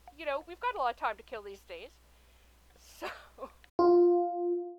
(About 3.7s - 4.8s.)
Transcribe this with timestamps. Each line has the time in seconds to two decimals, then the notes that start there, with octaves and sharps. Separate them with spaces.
3.79 F4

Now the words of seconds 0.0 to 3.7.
you know, we've got a lot of time to kill these days. So.